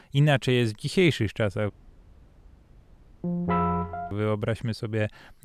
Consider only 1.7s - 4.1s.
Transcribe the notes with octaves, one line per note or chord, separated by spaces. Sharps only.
F3
F2 F3 G#4 F5 B5 E6
F5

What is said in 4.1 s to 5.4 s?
Wyobraźmy sobie